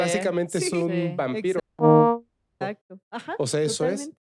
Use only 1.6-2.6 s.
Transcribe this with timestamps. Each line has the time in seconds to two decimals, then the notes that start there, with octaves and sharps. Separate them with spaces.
1.81 D#3 A#3